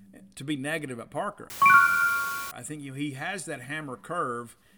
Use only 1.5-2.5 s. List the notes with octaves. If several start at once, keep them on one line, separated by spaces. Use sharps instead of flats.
C#6 F6 F#6 D7